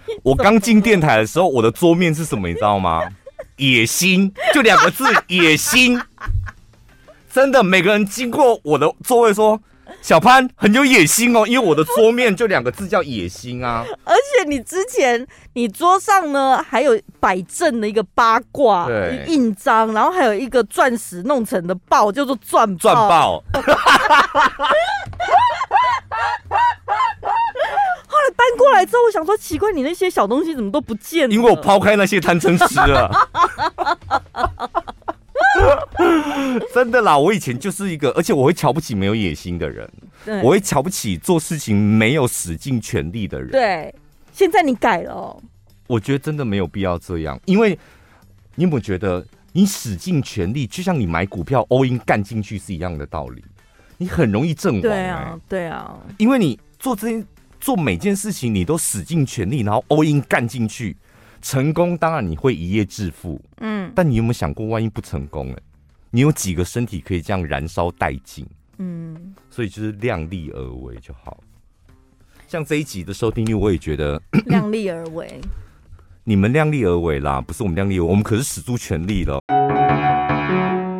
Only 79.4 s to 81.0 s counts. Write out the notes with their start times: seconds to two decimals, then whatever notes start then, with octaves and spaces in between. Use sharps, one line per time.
79.49 C#3 F#5
79.69 D2
79.76 F#5
79.89 D2
80.02 F#5
80.09 D2
80.29 D2
80.49 F#3
80.69 F#3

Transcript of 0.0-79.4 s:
我刚进电台的时候，我的桌面是什么？你知道吗？野心，就两个字，野心。真的，每个人经过我的座位说。小潘很有野心哦，因为我的桌面就两个字叫野心啊。而且你之前你桌上呢还有摆正的一个八卦印章，然后还有一个钻石弄成的豹，叫做钻钻豹。后来搬过来之后，我想说奇怪，你那些小东西怎么都不见了？因为我抛开那些贪嗔痴了。真的啦，我以前就是一个，而且我会瞧不起没有野心的人，对我会瞧不起做事情没有使尽全力的人。对，现在你改了哦。我觉得真的没有必要这样，因为 你有没有觉得，你使尽全力，就像你买股票 all in 干进去是一样的道理，你很容易阵亡。对啊，对啊，因为你做这件 做每件事情，你都使尽全力，然后 all in 干进去。成功当然你会一夜致富，嗯，但你有没有想过，万一不成功呢？你有几个身体可以这样燃烧殆尽？嗯，所以就是量力而为就好。像这一集的收听率，我也觉得 量力而为。你们量力而为啦，不是我们量力而为，我们可是使出全力了。